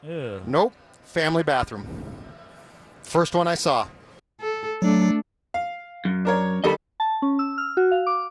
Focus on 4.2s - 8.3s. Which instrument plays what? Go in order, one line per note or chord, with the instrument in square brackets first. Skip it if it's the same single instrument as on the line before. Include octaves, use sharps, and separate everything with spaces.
[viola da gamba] A4
[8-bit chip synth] F#3 [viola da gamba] A3 D4 A4
[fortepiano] F5
[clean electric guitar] F#2
[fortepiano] D4 A#4 C#5
[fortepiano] D#3 G3 A4 [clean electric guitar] D#5 B5
[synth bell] A5
C#4
E6
F6
F#4
F5
D6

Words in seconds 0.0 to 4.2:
Yeah. Nope. Family bathroom. First one I saw.